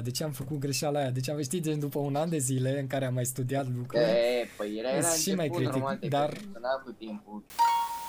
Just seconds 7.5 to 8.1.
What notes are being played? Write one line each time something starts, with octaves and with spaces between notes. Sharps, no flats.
A#5 B5 C#6 F6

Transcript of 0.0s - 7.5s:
De ce am făcut greșeala aia? De ce am știți, după un an de zile în care am mai studiat lucruri, E, păi era, era Și mai început, critic, normal, te dar- perfecționa cu timpul.